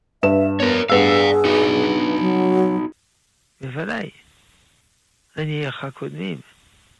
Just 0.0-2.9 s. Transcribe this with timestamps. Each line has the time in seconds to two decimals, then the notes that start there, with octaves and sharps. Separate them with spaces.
0.23 G2 B4 E5 E7
0.60 B3 A#4 C#5
0.90 G2 B3 G#4 D5 F5 E6
1.45 D#4 F#4
2.20 F#3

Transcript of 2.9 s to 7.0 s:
בוודאי. אני איך הקודמים.